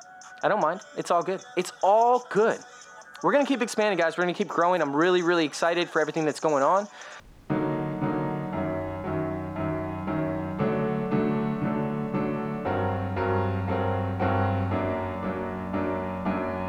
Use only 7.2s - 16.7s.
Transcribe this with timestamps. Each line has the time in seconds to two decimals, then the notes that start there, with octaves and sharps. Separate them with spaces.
7.50 D3 F#3 A#3 D#4
8.02 D3 F#3 A#3 D#4
8.53 F#2 D#3 F#3
9.04 F#2 D#3 F#3
9.56 F#2 D#3 F#3
10.07 F#2 D#3 F#3
10.59 D3 F#3 A3 D4 A4
11.11 D3 F#3 A3 D4 A4
11.62 D3 F#3 A3 D4 A4
12.14 D3 F#3 A3 D4 A4
12.65 G2 F#3 C4 F#4 A#4
13.16 G2 F#3 C4 F#4 A#4
13.68 G2 F#3 C4 F#4 A#4
14.20 G2 F#3 C4 F#4 A#4
14.71 F#2 F#3 A#3 D4
15.23 F#2 F#3 A#3 D4
15.73 F#2 F#3 A#3 D4
16.25 F#2 F#3 A#3 D4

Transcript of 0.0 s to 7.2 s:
I don't mind. It's all good. It's all good. We're going to keep expanding, guys. We're going to keep growing. I'm really, really excited for everything that's going on.